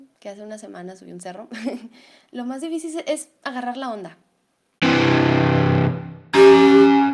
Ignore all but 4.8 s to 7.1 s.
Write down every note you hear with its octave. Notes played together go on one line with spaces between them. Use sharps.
C3 E3
C#4 G4 A#5